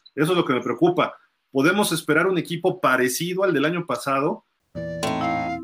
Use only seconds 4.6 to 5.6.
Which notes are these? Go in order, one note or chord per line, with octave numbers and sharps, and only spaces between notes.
E2 A#2 E3 D5
A2 C4 D#4
E4 F5